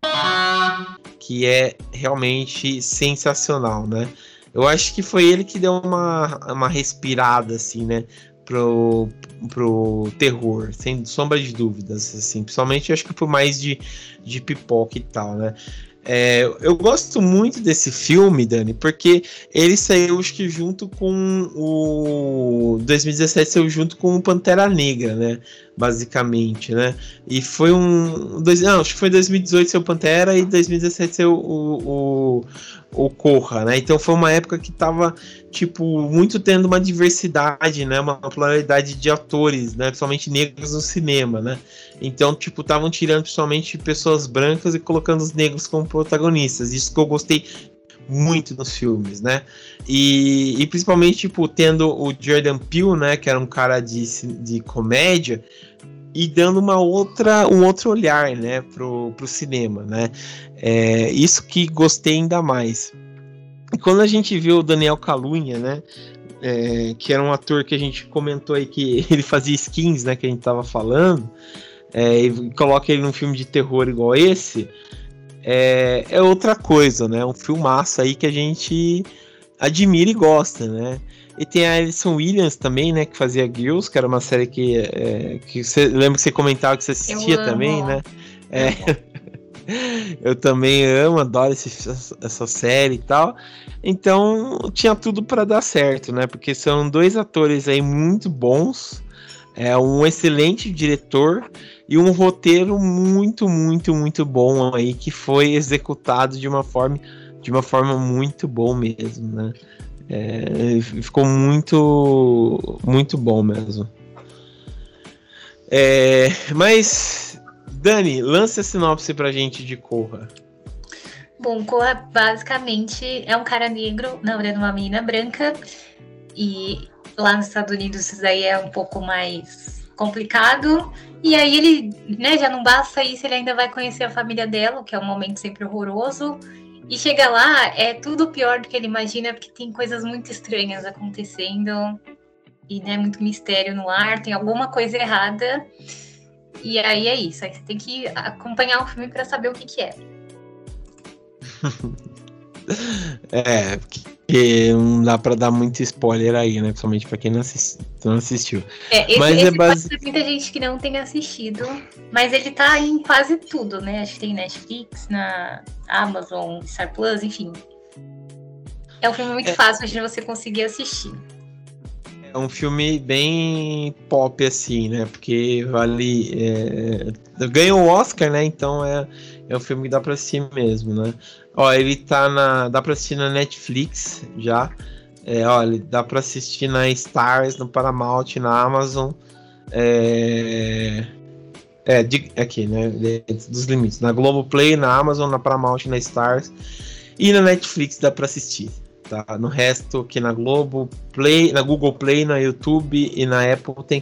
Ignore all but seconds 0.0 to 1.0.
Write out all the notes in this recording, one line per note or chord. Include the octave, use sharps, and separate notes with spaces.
D#4
D3
F#3